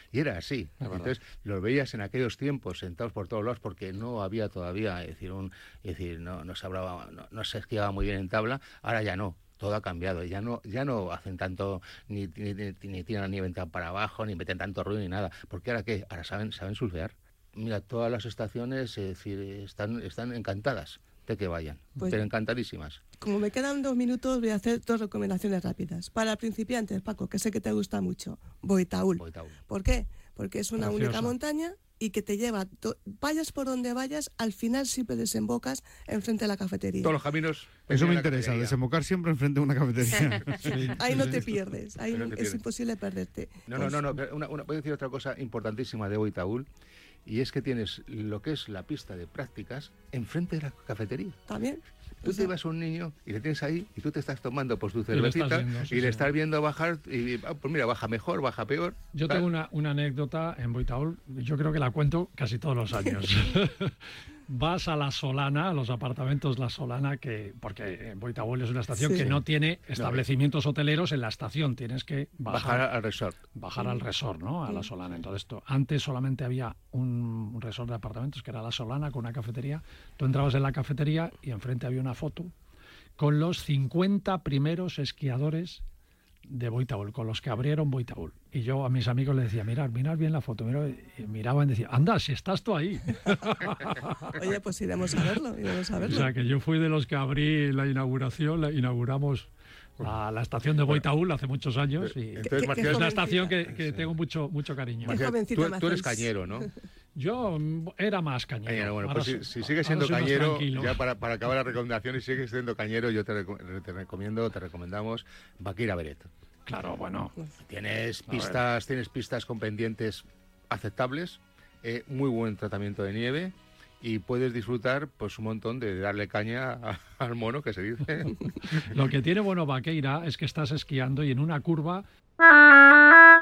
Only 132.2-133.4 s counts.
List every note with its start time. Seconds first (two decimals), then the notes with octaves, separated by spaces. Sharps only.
132.41 E4
132.51 D4
132.71 C#4
132.91 D4
133.12 E4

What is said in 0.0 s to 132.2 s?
Y era así. Entonces, los veías en aquellos tiempos sentados por todos lados porque no había todavía, es decir, un, es decir no, no se hablaba, no, no se esquiaba muy bien en tabla, ahora ya no. Todo ha cambiado, ya no, ya no hacen tanto, ni, ni, ni- ni tiran la nieve tan para abajo, ni meten tanto ruido ni nada. Porque ahora qué, ahora saben, saben surfear. Mira, todas las estaciones, es decir, están, están encantadas de que vayan, Pues- pero encantadísimas. Como me quedan dos minutos, voy a hacer dos recomendaciones rápidas. Para principiantes, Paco, que sé que te gusta mucho, Boitaúl. Boitaúl. ¿Por qué? Porque es una Preciosa. única montaña y que te lleva, to- vayas por donde vayas, al final siempre desembocas enfrente de la cafetería. Todos los caminos. Eso me interesa, cafetería. desembocar siempre enfrente de una cafetería. Sí, Ahí no te pierdes, ahí No te es pierdes. imposible perderte. No, Pues, no, no, no. Una, una- voy a decir otra cosa importantísima de Boitaúl, y es que tienes lo que es la pista de prácticas enfrente de la cafetería. También. Tú O te llevas un niño y le tienes ahí y tú te estás tomando tu Y le estás cervecita viendo, sí, y le sí. estás viendo bajar y ah, pues mira, baja mejor, baja peor. Yo tal. tengo una, una anécdota en Boitaúl, yo creo que la cuento casi todos los años. Vas a La Solana, a los apartamentos La Solana, que porque en Boitaúl es una estación Sí. que no tiene establecimientos hoteleros en la estación, tienes que bajar bajar, al resort. bajar al resort, ¿no? A La Solana. Entonces, esto, antes solamente había un, un resort de apartamentos que era La Solana con una cafetería. Tú entrabas en la cafetería y enfrente había una foto con los 50 primeros esquiadores de Boitaúl, con los que abrieron Boitaúl. Y yo a mis amigos les decía, mirad, mirad bien la foto. Mirad, y miraban y decían, anda, si estás tú ahí. Oye, pues iremos a verlo, iremos a o verlo. sea, que yo fui de los que abrí la inauguración, la inauguramos la, la estación de Boitaúl hace muchos años. Y Entonces, Qué- qué Marcial, es una estación que, que tengo mucho, mucho cariño. Tú, eres cañero, ¿no? Yo mm, era más cañero. Cañero, bueno, Ahora pues si, si sigues siendo cañero, ya para, para acabar la recomendación, y sigues siendo cañero, yo te, te recomiendo, te recomendamos Bakira Beret. Claro, bueno. Tienes pistas, tienes pistas con pendientes aceptables, eh, muy buen tratamiento de nieve y puedes disfrutar pues un montón de darle caña al mono que se dice. Lo que tiene bueno Vaqueira es que estás esquiando y en una curva